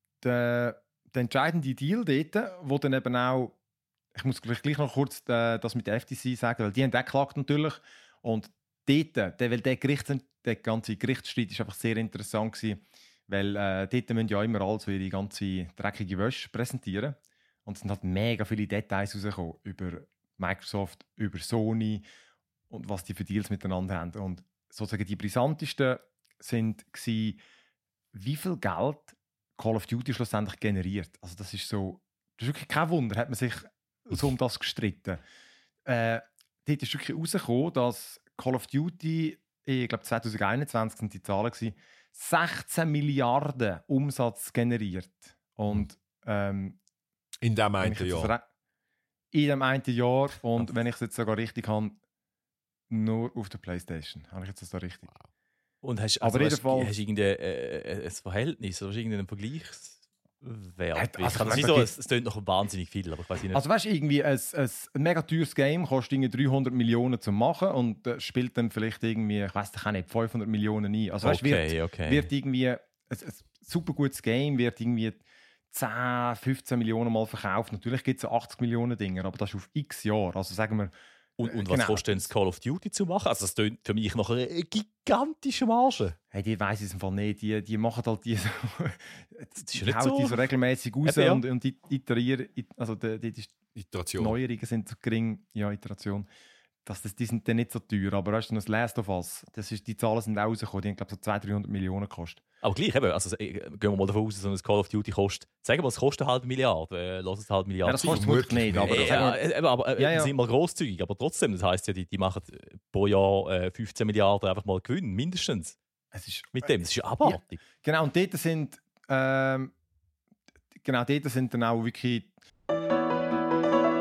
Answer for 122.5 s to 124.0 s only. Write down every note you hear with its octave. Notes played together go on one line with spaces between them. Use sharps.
E3 D5
B3 E4 C#5
E3 B4
B3 E4
E3 B4
D5
B3 E4 C#5
E5